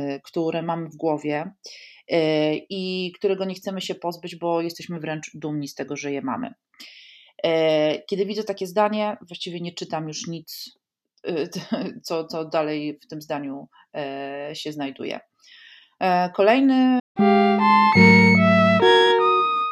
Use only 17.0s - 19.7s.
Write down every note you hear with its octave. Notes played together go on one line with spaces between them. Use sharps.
G#3 G4 F5
A5 C6
G#2 F#3 A3 A#4 C#7
E5
F#4 A#4 G#6
D#6